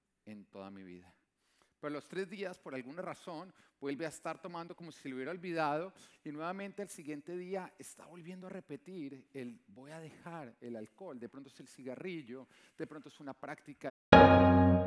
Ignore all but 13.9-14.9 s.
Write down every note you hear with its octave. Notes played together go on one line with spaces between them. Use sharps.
F#2 C4 A#4 C#5 D#5 G#5